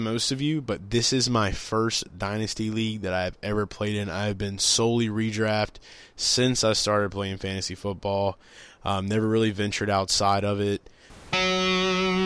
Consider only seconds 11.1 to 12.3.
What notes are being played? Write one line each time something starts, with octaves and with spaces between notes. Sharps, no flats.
F#3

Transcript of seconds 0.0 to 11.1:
most of you, but this is my first dynasty league that I've ever played in. I've been solely redraft since I started playing fantasy football. Um, never really ventured outside of it.